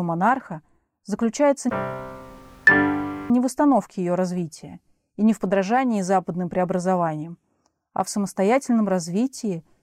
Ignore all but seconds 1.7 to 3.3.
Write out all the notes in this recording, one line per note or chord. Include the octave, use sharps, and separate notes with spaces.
C3 G3 C4
G2 D3 G3 A6